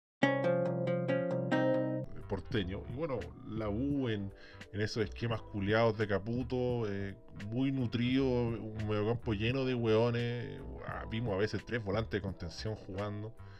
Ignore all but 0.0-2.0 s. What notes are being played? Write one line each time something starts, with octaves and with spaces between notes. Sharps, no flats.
C2 C#4
F3
C2
F3
F3 C#4
C2
C2 C4 D#4
C2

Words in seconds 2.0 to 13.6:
porteño. Y bueno, la U en, esos esquemas culeados de Caputo, eh, muy nutrido, un mediocampo lleno de hueones. Ah, vimos a veces tres volantes de contención jugando.